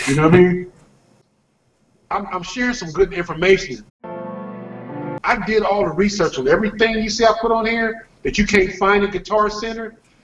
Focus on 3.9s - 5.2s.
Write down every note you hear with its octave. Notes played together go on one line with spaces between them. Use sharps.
B2 F3 G3 A3 B3
D3 F3
F3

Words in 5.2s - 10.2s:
I did all the research on everything you see I put on here that you can't find in Guitar Center.